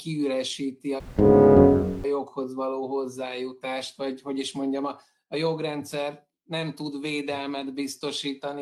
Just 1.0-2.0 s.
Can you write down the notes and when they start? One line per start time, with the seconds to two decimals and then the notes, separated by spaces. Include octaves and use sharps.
1.18 D2 G#2 C#3 G#3 B3
1.56 F#2